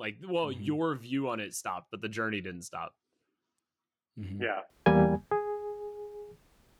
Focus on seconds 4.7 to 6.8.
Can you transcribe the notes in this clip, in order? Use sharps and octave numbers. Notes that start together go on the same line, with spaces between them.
E2 G3 A#3 G#5
G#4